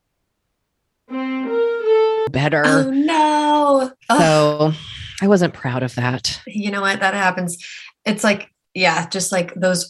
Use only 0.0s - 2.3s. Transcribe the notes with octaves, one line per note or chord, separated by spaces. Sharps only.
C4
A#4
A4